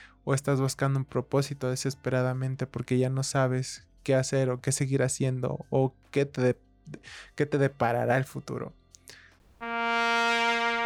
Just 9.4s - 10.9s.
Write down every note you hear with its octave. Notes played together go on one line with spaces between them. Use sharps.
A#3